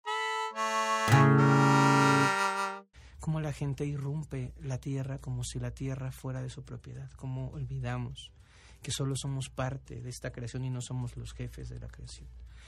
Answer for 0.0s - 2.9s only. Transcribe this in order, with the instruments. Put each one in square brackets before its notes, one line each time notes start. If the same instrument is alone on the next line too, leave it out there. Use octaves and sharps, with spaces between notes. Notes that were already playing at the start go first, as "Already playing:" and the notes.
[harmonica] A4 B5
A3 C#5
[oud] A2 C#3
[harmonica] G3 A#4